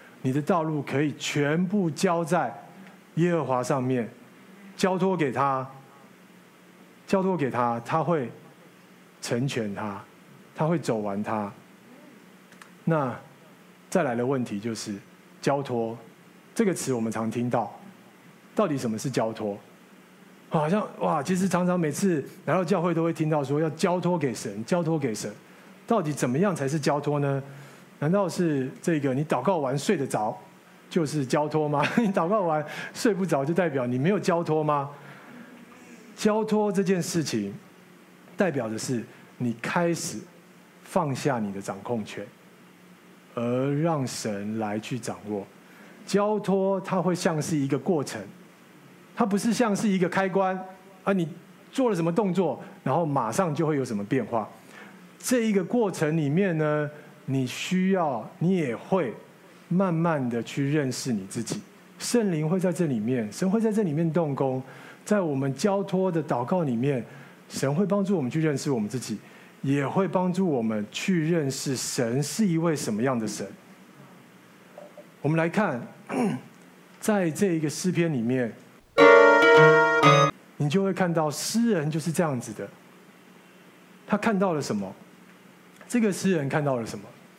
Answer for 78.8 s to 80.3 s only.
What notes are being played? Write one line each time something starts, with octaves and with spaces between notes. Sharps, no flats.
A3 D4 A#4 C#5
E4
D#3 E4
D3 E3 C#5 D#6